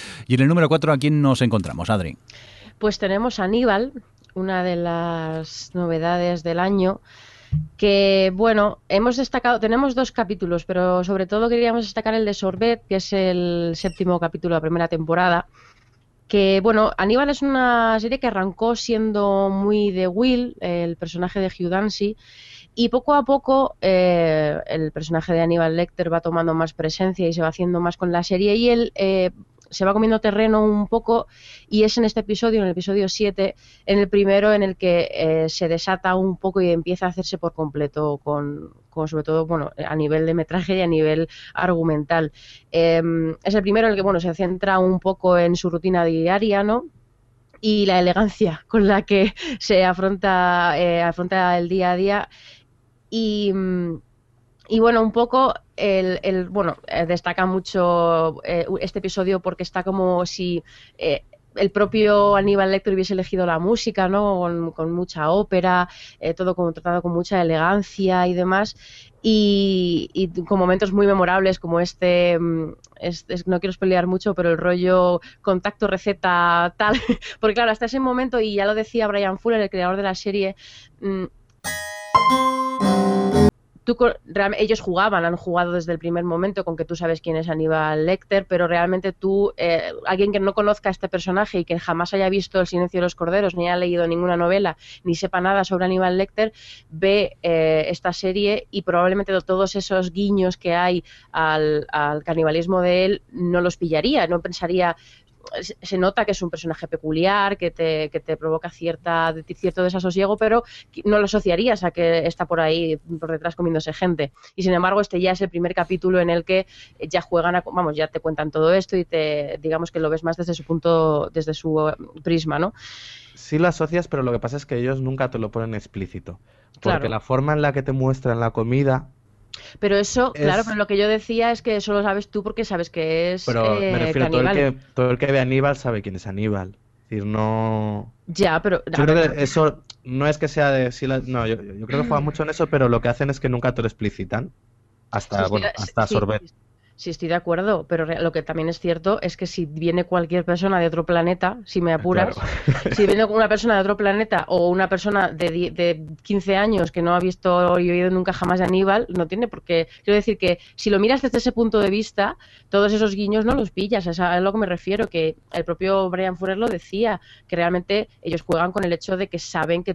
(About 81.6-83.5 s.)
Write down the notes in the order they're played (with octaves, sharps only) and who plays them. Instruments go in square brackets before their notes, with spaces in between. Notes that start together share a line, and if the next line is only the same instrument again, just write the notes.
[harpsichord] D#5 G#5 B5
[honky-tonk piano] C6
[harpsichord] C4
G2 C3 F#3
E2 D3 G#3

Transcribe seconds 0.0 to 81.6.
Y en el número 4, ¿a quién nos encontramos, Adri? Pues tenemos Aníbal, una de las novedades del año, que bueno, hemos destacado, tenemos dos capítulos, pero sobre todo queríamos destacar el de Sorbet, que es el séptimo capítulo de la primera temporada. que bueno, Aníbal es una serie que arrancó siendo muy de Will, el personaje de Hugh Dancy, y poco a poco eh, el personaje de Aníbal Lecter va tomando más presencia y se va haciendo más con la serie y él eh, se va comiendo terreno un poco y es en este episodio, en el episodio 7, en el primero en el que eh, se desata un poco y empieza a hacerse por completo con, con, sobre todo bueno a nivel de metraje y a nivel argumental. Em, es el primero en el que bueno se centra un poco en su rutina diaria, ¿no? y la elegancia con la que se afronta, eh, afronta el día a día y, y bueno, un poco el, bueno, eh, destaca mucho eh, este episodio porque está como si eh, el propio Aníbal Lecter hubiese elegido la música, ¿no? Con, mucha ópera, todo tratado con mucha elegancia y demás. Y, y, con momentos muy memorables como este, mm, no quiero pelear mucho, pero el rollo contacto, receta, tal. Porque claro, hasta ese momento, y ya lo decía Brian Fuller, el creador de la serie, mmm,